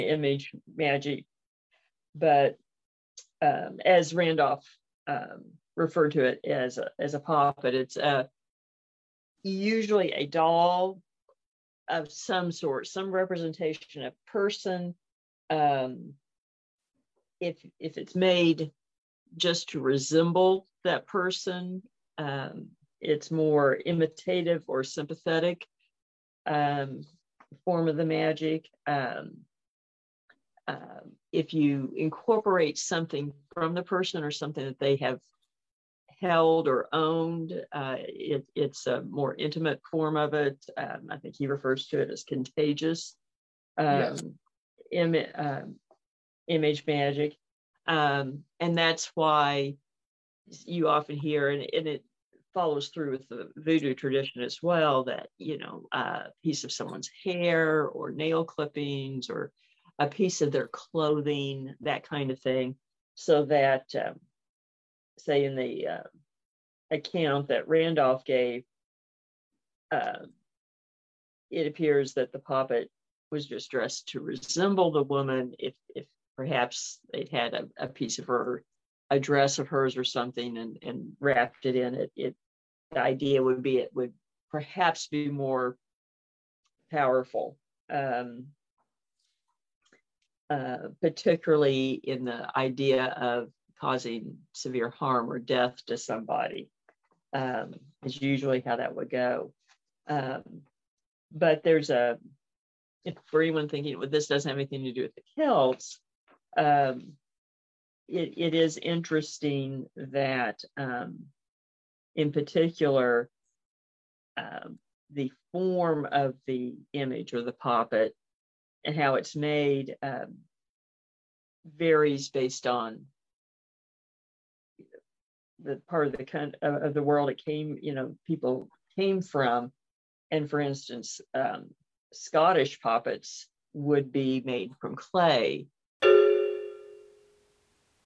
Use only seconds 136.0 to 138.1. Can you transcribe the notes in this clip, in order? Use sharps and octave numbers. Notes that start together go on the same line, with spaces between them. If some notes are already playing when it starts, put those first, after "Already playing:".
F#4 G#4 A4 C5 C#5